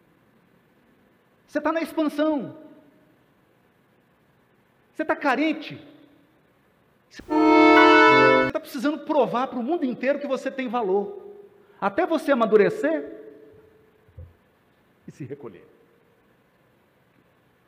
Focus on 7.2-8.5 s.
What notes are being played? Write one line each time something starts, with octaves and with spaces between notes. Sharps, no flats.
D#4 F4 A4
B5 C#6 F#6
C3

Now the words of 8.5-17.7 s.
está precisando provar para o mundo inteiro que você tem valor. Até você amadurecer e se recolher.